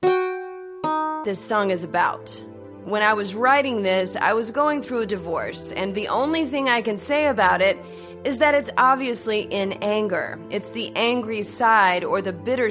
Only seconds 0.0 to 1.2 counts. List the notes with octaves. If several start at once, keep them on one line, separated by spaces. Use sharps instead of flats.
F#4 G5
D#4